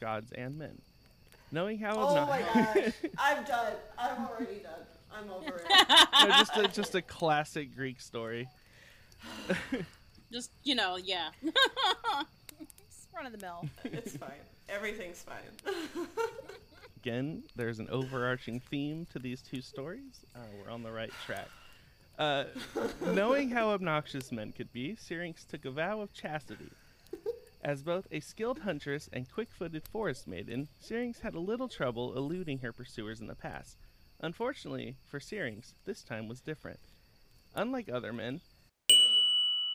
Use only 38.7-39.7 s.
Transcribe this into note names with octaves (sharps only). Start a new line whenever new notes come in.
F#7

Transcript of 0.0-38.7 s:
gods and men. Knowing how Oh obno- my gosh. I'm done. I'm already done. I'm over it. No, just a, just a classic Greek story. Just you know, yeah. Just run of the mill. It's fine. Everything's fine. Again, there's an overarching theme to these two stories. Uh, we're on the right track. Uh, knowing how obnoxious men could be, Syrinx took a vow of chastity. As both a skilled huntress and quick-footed forest maiden, Syrinx had a little trouble eluding her pursuers in the past. Unfortunately for Syrinx, this time was different. Unlike other men,